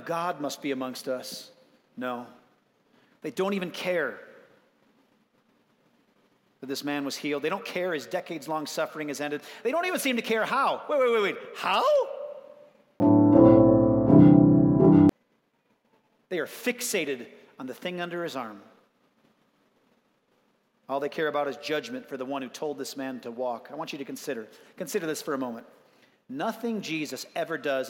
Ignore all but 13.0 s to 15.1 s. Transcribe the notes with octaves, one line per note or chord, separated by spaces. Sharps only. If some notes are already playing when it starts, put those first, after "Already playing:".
Already playing: A2 F#3 B3 D4
B1 A2 F#3 C4 E4
D2 C3 E3 G3
G2 E3 G3